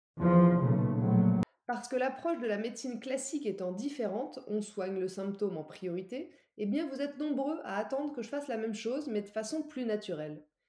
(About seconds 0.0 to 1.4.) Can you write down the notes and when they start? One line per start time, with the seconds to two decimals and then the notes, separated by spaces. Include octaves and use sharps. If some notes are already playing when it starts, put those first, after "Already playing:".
0.19 E2 F3
0.57 B1 A#2 C#3 A3
0.95 A#1 F#3 A3